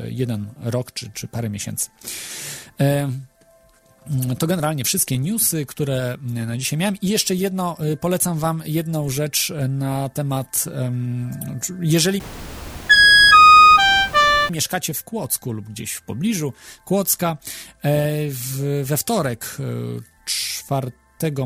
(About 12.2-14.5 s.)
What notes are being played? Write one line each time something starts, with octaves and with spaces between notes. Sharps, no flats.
G#6
D#6
G5
D5